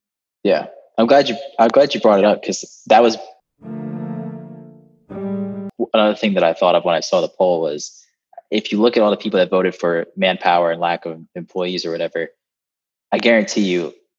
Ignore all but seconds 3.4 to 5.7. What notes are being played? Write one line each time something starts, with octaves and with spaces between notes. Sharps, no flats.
D3 F3 A3 A#3
A2 G3 G#3